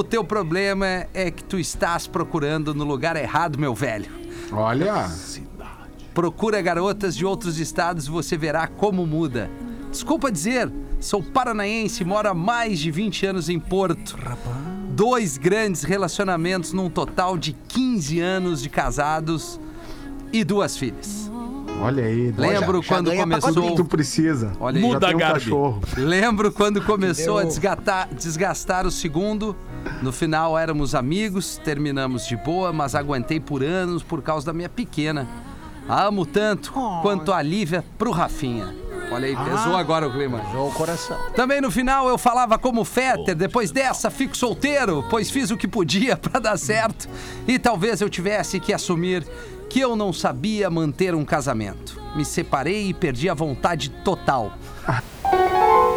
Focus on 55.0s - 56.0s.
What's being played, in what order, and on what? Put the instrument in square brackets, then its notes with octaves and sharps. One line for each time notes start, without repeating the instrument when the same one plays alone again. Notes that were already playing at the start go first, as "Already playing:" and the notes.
[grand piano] G5
F#4 F#5
F#4 F#5
G#5
A4 A5
C6
B4 B5